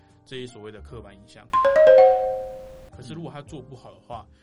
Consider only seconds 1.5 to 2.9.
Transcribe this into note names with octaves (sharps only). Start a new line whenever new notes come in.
C6
C#5
D#5
C5
F#5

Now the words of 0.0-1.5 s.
这些所谓的刻板印象。